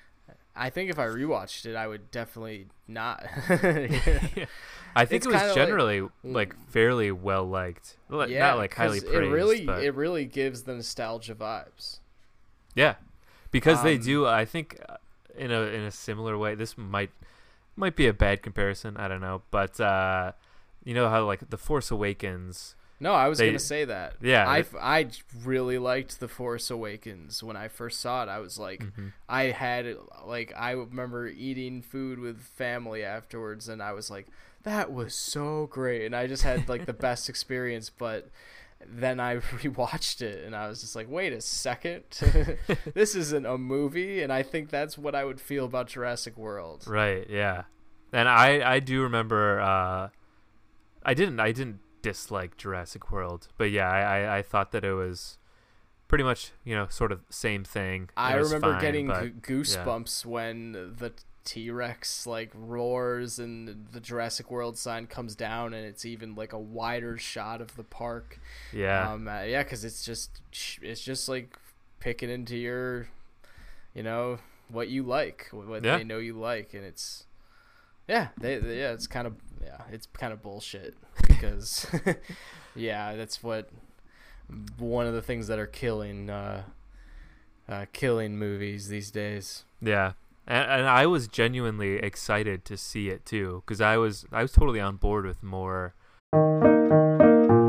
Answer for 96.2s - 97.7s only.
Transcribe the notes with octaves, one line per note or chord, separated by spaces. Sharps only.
D#3
A#3 D#4
D#3
A#3 D#4
A#2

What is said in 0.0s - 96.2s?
I think if I rewatched it, I would definitely not. I think It's it was kinda like- generally like, fairly well liked yeah, not like highly praised It really, but it really gives the nostalgia vibes. Yeah, because they Um, do. I think uh, in a in a similar way. This might might be a bad comparison. I don't know, but uh, you know how like the Force Awakens. No, I was They- gonna say that. Yeah, I, I really liked the Force Awakens when I first saw it. I was like, Mhm. I had like I remember eating food with family afterwards, and I was like, that was so great, and I just had like the best experience. But then I rewatched it, and I was just like, wait a second, this isn't a movie, and I think that's what I would feel about Jurassic World. Right. Yeah, and I I do remember. Uh, I didn't I didn't dislike Jurassic World, but yeah, I I, I thought that it was pretty much you know sort of same thing. I remember fine, getting but- goo- goosebumps when the T Rex like roars and the Jurassic World sign comes down, and it's even like a wider shot of the park. yeah. um, uh, yeah, because it's just it's just like picking into your, you know, what you like, what Yeah. they know you like, and it's yeah, they, they- yeah, it's kind of yeah, it's kind of bullshit because yeah, that's what one of the things that are killing uh, uh, killing movies these days. Yeah, and, and I was genuinely excited to see it too, because I was I was totally on board with more